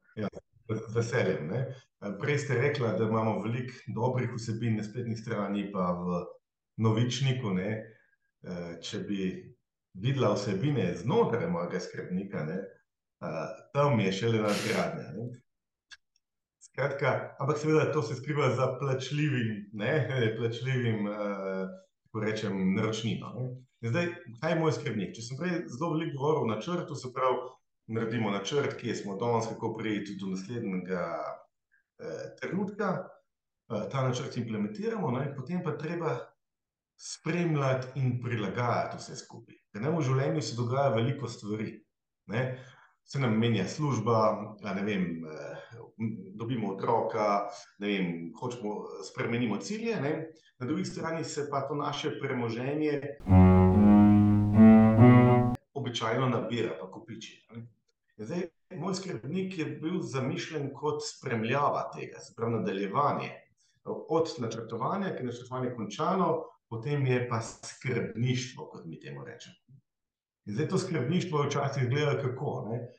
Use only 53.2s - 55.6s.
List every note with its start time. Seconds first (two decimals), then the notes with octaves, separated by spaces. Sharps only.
53.31 F#2
53.73 G#2
54.57 A2
54.99 B2